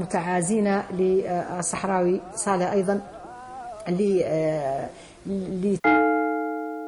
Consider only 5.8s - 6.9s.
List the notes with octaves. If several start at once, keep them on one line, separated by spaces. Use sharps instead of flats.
D#4 A4 F5 G#5 F6 C7